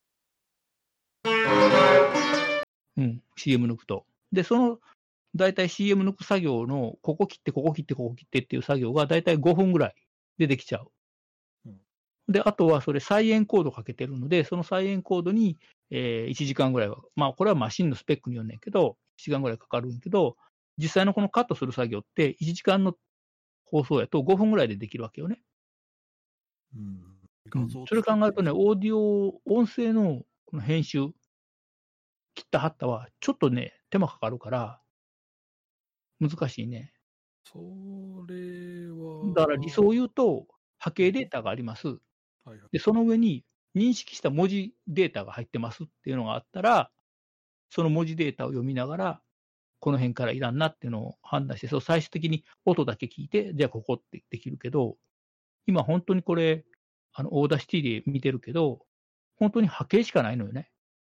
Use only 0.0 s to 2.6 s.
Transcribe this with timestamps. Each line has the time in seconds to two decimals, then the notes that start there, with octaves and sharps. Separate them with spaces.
1.25 A3
1.45 G2 C3
1.59 G2 C5
1.70 B2 F#3 G#3
2.11 B2 D4
2.33 D5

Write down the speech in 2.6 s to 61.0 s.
うん、CM 抜くと。で、その、だいたい CM 抜く作業の、ここ切って、ここ切って、ここ切ってっていう作業がだいたい5分ぐらい でできちゃう。うんで、あとはそれ再現コードかけてるので、その再現コードに、えー1時間ぐらいは、まあこれはマシンのスペックによんねんけど、1時間ぐらいかかるんやけど、実際のこのカットする作業って1時間の 放送やと5分ぐらいでできるわけよね。うん。うんそれ考えるとね、オーディオ、音声のこの編集、切った貼ったは、ちょっとね、手間かかるから、難しいね。それは。だから理想を言うと、波形データがあります。はいはい。で、その上に認識した文字データが入ってますっていうのがあったら、その文字データを読みながら、この辺からいらんなっていうのを判断して、そう最終的に音だけ聞いて、じゃあここってできるけど、今本当にこれ、あの、 Audacity で見てるけど、本当に波形しかないのよね。